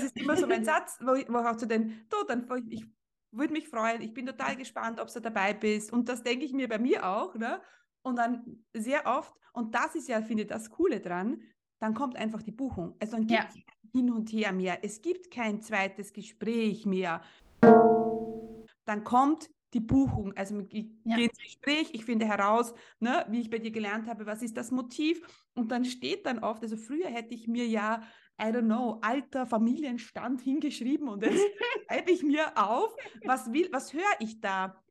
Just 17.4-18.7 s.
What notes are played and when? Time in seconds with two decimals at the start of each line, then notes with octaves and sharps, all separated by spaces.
17.63 A3 A#3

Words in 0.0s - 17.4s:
Das ist immer so mein Satz, wo ich, wo auch zu den, du, dann, ich würde mich freuen, ich bin total gespannt, ob du dabei bist. Und das denke ich mir bei mir auch. Ne? Und dann sehr oft, und das ist ja, finde ich, das Coole dran, dann kommt einfach die Buchung. Also dann gibt es ja. hin und her mehr. Es gibt kein zweites Gespräch mehr.